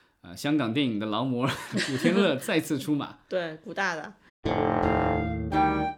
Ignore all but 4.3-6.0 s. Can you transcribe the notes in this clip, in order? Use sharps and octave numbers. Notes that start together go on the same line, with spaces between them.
F1 A2 D3
D#2 A2 F5
D2 D#3 G3 G5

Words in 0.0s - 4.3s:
呃，香港电影的劳模古天乐再次出马，对，古大的。